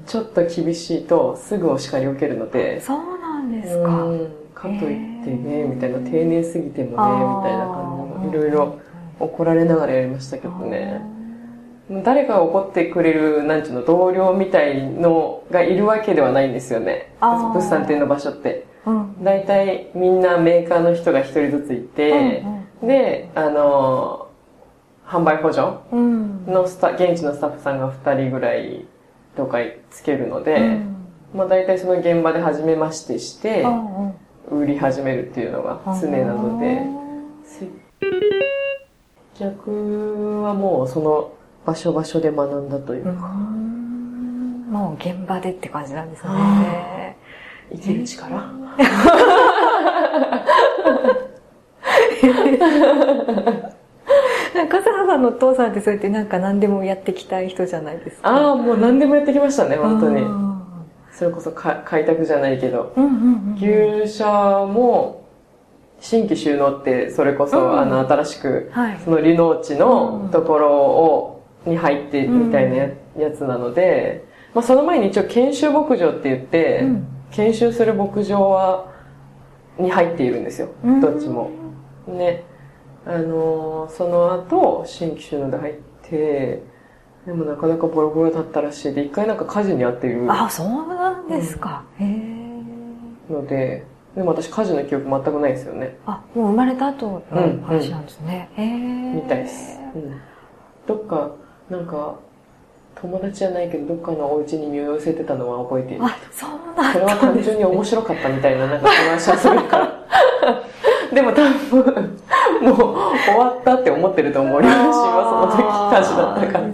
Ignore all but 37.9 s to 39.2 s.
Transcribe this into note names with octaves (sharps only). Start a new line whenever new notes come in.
G4
F#4
G#4
G4
C#5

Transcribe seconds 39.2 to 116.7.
客はもうその場所場所で学んだといううか、ん。もう現場でって感じなんですあね。生きる力？なんか、笠原さんのお父さんってそうやってなんか何でもやってきたい人じゃないですか。ああ、もう何でもやってきましたね、本当にう。んそれこそか開拓じゃないけど。うんうんうん。牛舎も、新規収納って、それこそ、うんあの、新しく、はい。その離農地うんのところを、に入ってみたいなややつなので、まあその前に一応研修牧場って言って、うん研修する牧場は、に入っているんですよ。うんどっちも。ね。あのーその後、新規収納で入って、でもなかなかボロボロだったらしいで、一回なんか火事に遭っているあ、そうなんですか。へえ。ので、でも私火事の記憶全くないですよね。あ、もう生まれた後の話なんですね。へえ。みたいです。うん。どっか、なんか、友達じゃないけど、どっかのお家に身を寄せてたのは覚えている。あ、そうなんそれは単。純に面白かったみたいな、なんか話をするから。でも多分、もう終わったって思ってると思います。その時火事だったからで。